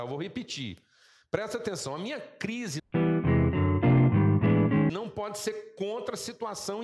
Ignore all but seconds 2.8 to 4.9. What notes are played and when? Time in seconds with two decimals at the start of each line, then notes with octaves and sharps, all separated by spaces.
2.94 E3 G3 B3
3.24 E2 C3 E3 G#3
3.53 F#2 D3 F#3
3.83 C3 F3 A#3 D4 F4
4.12 G#2 D#3 G3
4.41 A2 E3 G#3 B3 D4
4.71 D#3 G#3 C#4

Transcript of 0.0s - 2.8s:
Eu vou repetir. Presta atenção, a minha crise